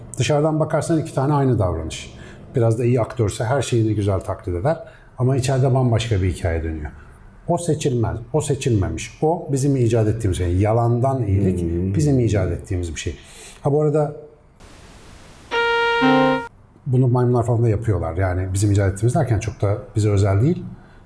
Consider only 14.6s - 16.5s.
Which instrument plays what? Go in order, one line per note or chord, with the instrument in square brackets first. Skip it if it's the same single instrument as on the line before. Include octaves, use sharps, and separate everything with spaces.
[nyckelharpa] A#4
[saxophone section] D3 C4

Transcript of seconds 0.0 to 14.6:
Dışarıdan bakarsan iki tane aynı davranış. Biraz da iyi aktörse her şeyini güzel taklit eder. Ama içeride bambaşka bir hikaye dönüyor. O seçilmez, o seçilmemiş. O bizim icat ettiğimiz şey. Yalandan iyilik hmm. bizim icat ettiğimiz bir şey. Ha bu arada